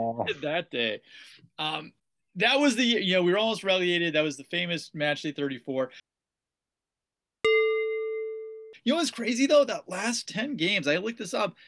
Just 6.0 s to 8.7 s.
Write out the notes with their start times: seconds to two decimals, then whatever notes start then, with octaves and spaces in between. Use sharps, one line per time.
7.45 A4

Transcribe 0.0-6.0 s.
it that day. Um, that was the you know we were almost relegated. That was the famous match day 34.